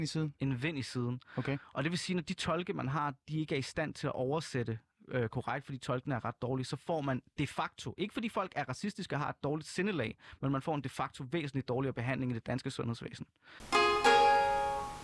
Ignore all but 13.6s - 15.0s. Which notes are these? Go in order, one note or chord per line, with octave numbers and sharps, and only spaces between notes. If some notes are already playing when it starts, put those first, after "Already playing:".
F4 G#4
G#4 A#4 C#5 G#5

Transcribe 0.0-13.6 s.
en i siden? En vind i siden. Okay. Og det vil sige, når de tolke, man har, de ikke er i stand til at oversætte øh, korrekt, fordi tolkene er ret dårlige, så får man de facto, ikke fordi folk er racistiske og har et dårligt sindelag, men man får en de facto væsentligt dårligere behandling i det danske sundhedsvæsen.